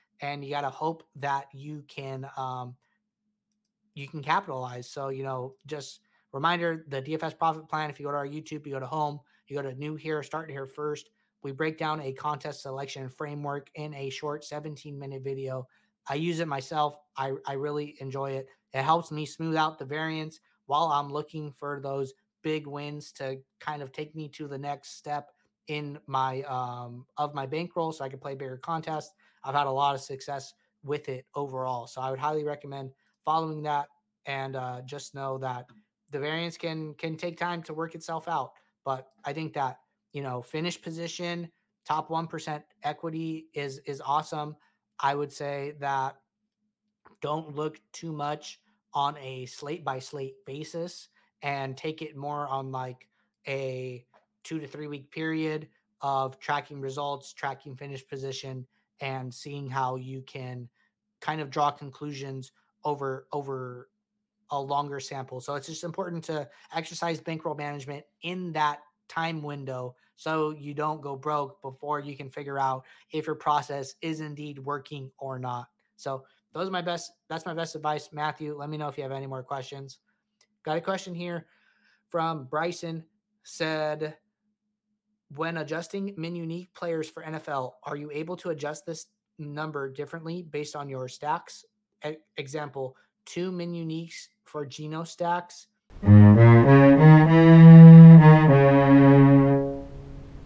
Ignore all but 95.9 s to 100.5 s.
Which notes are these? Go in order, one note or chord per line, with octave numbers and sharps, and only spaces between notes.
G#2
A#2
C#3
D#3
E3
D#3
C#3